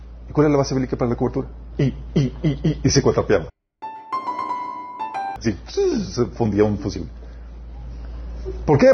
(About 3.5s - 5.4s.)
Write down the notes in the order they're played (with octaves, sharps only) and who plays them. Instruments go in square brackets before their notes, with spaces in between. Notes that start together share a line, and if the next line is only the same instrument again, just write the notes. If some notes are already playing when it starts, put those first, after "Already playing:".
[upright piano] A5
C6
B5
C6
B5
A5
G5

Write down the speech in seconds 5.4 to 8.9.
Sí, se fundía un fusible. ¿Por qué?